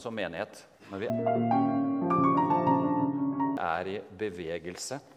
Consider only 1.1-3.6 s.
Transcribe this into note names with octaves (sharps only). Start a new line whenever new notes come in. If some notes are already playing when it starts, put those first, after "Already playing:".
Already playing: A#2 E5
A#3
F5
A#2
C#4 G5
C#4
C#4
F3
D6
C#3
C#6
D4 A#5
F3 A5
C#3 A#5
D4
C#3
C#4
C#4
A#5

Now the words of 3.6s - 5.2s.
er i bevegelse